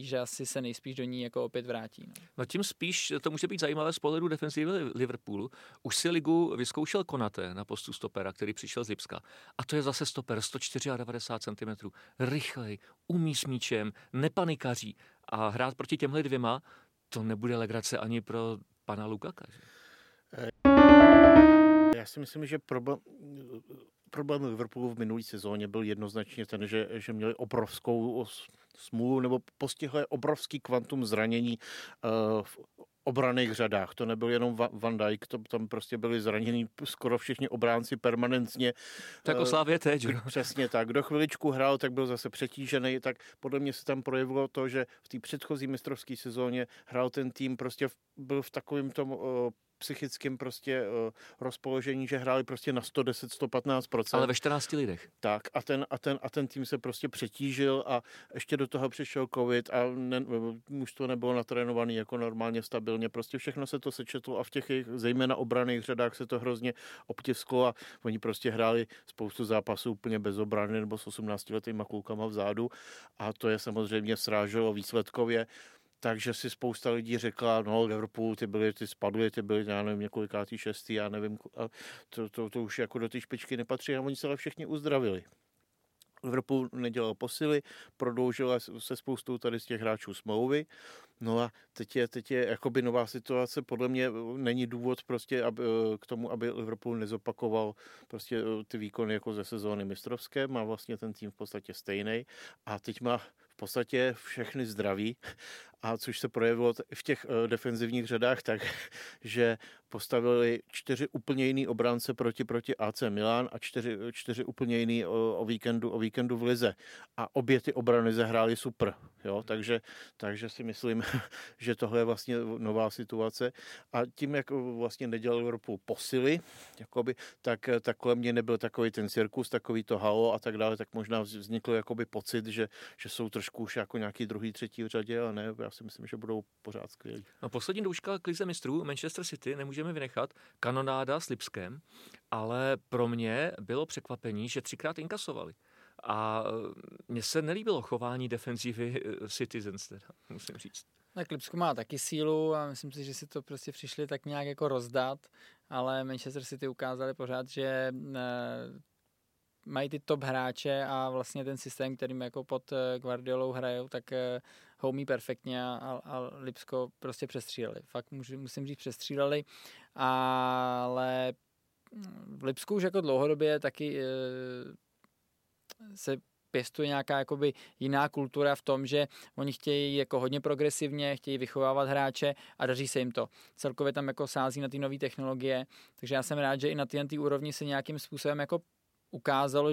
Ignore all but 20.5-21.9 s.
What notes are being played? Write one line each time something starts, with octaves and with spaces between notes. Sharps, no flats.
C#4
D4
D4
E4
E4
E4
D#4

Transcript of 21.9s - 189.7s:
já si myslím, že problém, problém Liverpoolu v minulý sezóně byl jednoznačně ten, že, že měli obrovskou smůlu nebo postihli obrovský kvantum zranění uh, v obraných řadách. To nebyl jenom Van Dijk, to tam prostě byli zraněni skoro všichni obránci permanentně. Tak o Slávě teď. Přesně tak. Kdo chviličku hrál, tak byl zase přetížený, tak podle mě se tam projevilo to, že v té předchozí mistrovské sezóně hrál ten tým prostě v, byl v takovém tom uh, psychickém prostě uh, rozpoložení, že hráli prostě na 110, 115%. Ale ve 14 lidech. Tak a ten, a ten, a ten tým se prostě přetížil a ještě do toho přišel covid a ne, už to nebylo natrénovaný jako normálně stabilně. Prostě všechno se to sečetlo a v těch jejich, zejména obraných řadách se to hrozně obtisklo a oni prostě hráli spoustu zápasů úplně bez obrany nebo s 18 letýma klukama vzadu a to je samozřejmě sráželo výsledkově takže si spousta lidí řekla, no Liverpool, ty byly, ty spadly, ty byly, já nevím, několikátý šestý, já nevím, a to, to, to už jako do té špičky nepatří a oni se ale všichni uzdravili. Liverpool nedělal posily, prodloužila se spoustou tady z těch hráčů smlouvy. No a teď je, teď je jakoby nová situace, podle mě není důvod prostě aby, k tomu, aby Liverpool nezopakoval prostě ty výkony jako ze sezóny mistrovské, má vlastně ten tým v podstatě stejný a teď má podstatě všechny zdraví, a což se projevilo v těch uh, defenzivních řadách tak, že postavili čtyři úplně jiný obránce proti, proti AC Milan a čtyři, čtyři úplně jiný o, o, víkendu, o víkendu v Lize. A obě ty obrany zahrály super. Jo? Takže, takže si myslím, že tohle je vlastně nová situace. A tím, jak vlastně nedělal Liverpool posily, jakoby, tak, tak kolem mě nebyl takový ten cirkus, takový to halo a tak dále, tak možná vznikl jakoby pocit, že, že jsou trošku už jako nějaký druhý, třetí v řadě, ale ne, já si myslím, že budou pořád skvělí. No, poslední douška klize mistrů Manchester City nemůžeme vynechat. Kanonáda s Lipskem, ale pro mě bylo překvapení, že třikrát inkasovali. A e, mně se nelíbilo chování defenzivy e, Citizens, teda, musím říct. Tak Lipsko má taky sílu a myslím si, že si to prostě přišli tak nějak jako rozdat, ale Manchester City ukázali pořád, že e, mají ty top hráče a vlastně ten systém, kterým jako pod eh, Guardiolou hrajou, tak eh, ho umí perfektně a, a Lipsko prostě přestříleli. Fakt musím říct přestříleli, ale v Lipsku už jako dlouhodobě taky se pěstuje nějaká jakoby jiná kultura v tom, že oni chtějí jako hodně progresivně, chtějí vychovávat hráče a daří se jim to. Celkově tam jako sází na ty nové technologie, takže já jsem rád, že i na té úrovni se nějakým způsobem jako ukázalo,